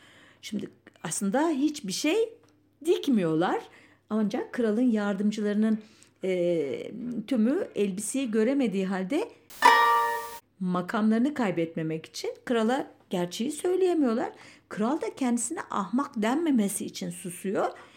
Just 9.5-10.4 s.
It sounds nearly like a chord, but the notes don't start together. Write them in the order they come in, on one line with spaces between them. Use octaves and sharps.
D5 B4 A#4